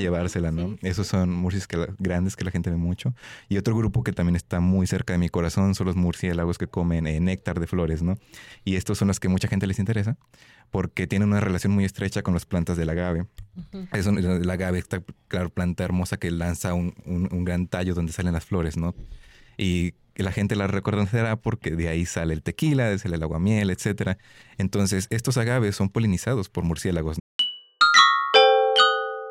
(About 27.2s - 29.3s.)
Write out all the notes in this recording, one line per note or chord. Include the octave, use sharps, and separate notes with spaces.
F#7
D#6 F6
C#6 D#6 E6 A#6 B6
A4 C5 G5
D#6 F#6 F#7 G7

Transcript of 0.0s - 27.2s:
y llevársela, ¿no? Sí. Esos son murciélagos que la- grandes que la gente ve mucho. Y otro grupo que también está muy cerca de mi corazón son los murciélagos que comen eh, néctar de flores, ¿no? Y estos son los que mucha gente les interesa porque tienen una relación muy estrecha con las plantas del agave. Es un- el agave, esta claro, planta hermosa que lanza un, un- un gran tallo donde salen las flores, ¿no? Y la gente la reconocerá porque de ahí sale el tequila, de sale el aguamiel, etcétera. Entonces, estos agaves son polinizados por murciélagos,